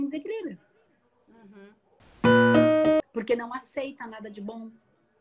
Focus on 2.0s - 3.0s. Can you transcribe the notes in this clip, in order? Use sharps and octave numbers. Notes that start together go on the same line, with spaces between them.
A#2 B4
D#4
D#4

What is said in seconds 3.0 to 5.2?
porque não aceita nada de bom,